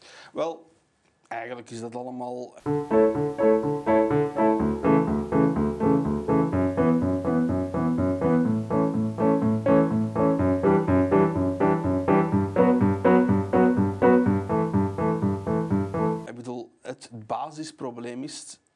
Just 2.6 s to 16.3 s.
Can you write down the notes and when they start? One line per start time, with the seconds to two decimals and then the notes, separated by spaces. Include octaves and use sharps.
2.66 D3
2.91 A3 E4 A4 C#5
3.15 D3
3.38 A3 E4 A4 C#5
3.63 D3
3.86 A3 E4 A4 C#5
4.10 D3
4.36 A3 E4 A4 C#5
4.60 D2
4.83 C#3 E3 A3
5.07 D2
5.32 C#3 E3 A3
5.56 D2
5.80 C#3 E3 A3
6.05 D2
6.28 C#3 E3 A3
6.52 F#2
6.77 E3 B3
7.01 F#2
7.24 E3 B3
7.49 F#2
7.74 E3 B3
7.98 F#2
8.21 E3 B3
8.45 A2
8.70 E3 A3 C#4
8.94 A2
9.18 E3 A3 C#4
9.42 A2
9.66 E3 A3 C#4
9.91 A2
10.15 E3 A3 C#4
10.39 F#2
10.63 E3 G3 D4 G4
10.88 F#2
11.11 E3 G3 D4 G4
11.35 F#2
11.60 E3 G3 D4 G4
11.84 F#2
12.08 E3 G3 D4 G4
12.32 G2
12.56 F#3 B3 F#4 B4
12.81 G2
13.04 F#3 B3 F#4 B4
13.29 G2
13.53 F#3 B3 F#4 B4
13.77 G2
14.02 F#3 B3 F#4 B4
14.26 G2
14.49 E3 A3
14.74 G2
14.98 E3 A3
15.22 G2
15.46 E3 A3
15.71 G2
15.94 E3 A3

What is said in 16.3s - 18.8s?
Ik bedoel, het basisprobleem is